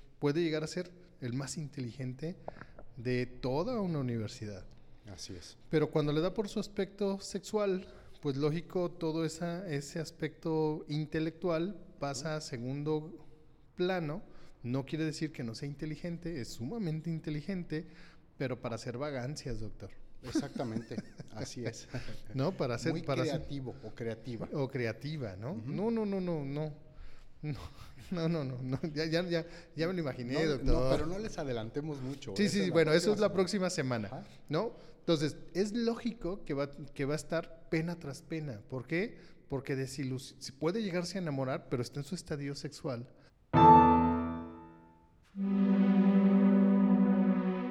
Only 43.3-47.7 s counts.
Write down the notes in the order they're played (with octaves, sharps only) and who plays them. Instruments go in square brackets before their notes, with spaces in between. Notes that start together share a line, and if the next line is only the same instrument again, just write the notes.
[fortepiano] E2 A4 A5
[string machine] F#3 B3 [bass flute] G3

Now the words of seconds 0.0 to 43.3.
puede llegar a ser el más inteligente de toda una universidad. Así es. Pero cuando le da por su aspecto sexual, pues lógico, todo esa, ese aspecto intelectual pasa a segundo plano. No quiere decir que no sea inteligente, es sumamente inteligente, pero para hacer vagancias, doctor. Exactamente, así es. No, para ser Muy para ser- creativo o creativa. o creativa, ¿no? No, no, no, no, no. No, no, no, no, Ya, ya, ya, ya me lo imaginé, No, doctor. no, pero no les adelantemos mucho. Sí, Esa sí, es bueno, eso es la próxima semana, Ajá. ¿no? Entonces, es lógico que va, que va a estar pena tras pena. ¿Por qué? Porque puede llegarse a enamorar, pero está en su estadio sexual.